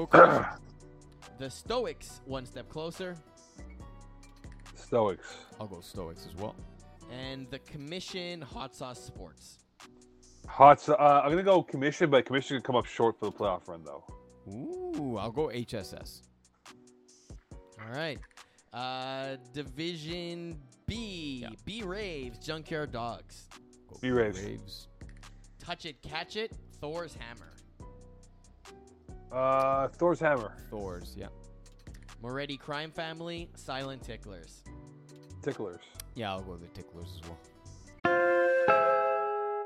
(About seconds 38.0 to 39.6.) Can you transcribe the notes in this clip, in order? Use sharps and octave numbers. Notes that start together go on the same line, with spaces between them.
F4 C5
G#4 E5